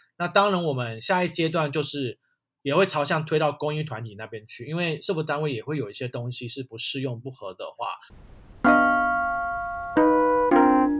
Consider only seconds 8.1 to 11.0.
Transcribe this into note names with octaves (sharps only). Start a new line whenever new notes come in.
B3 D4 D#5 F5 C#6 F6
D#4 B4
C4 D4 F4 A#4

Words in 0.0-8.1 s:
那当然我们下一阶段就是也会朝向推到公益团体那边去，因为社福单位也会有一些东西是不适用不合的话。